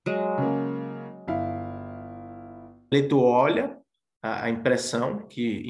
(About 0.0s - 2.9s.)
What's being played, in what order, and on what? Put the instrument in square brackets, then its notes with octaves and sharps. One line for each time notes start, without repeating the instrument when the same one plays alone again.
[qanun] F#3 G#3
[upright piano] C#3 A#3
G1 E4 F5